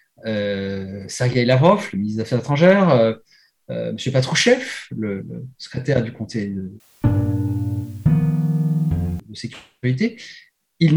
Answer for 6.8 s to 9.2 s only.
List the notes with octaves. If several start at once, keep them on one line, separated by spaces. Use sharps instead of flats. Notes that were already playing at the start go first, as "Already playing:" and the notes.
G2 A#2 D4
D#3 F3 A#3 B3
F2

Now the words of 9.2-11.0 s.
de sécurité, ils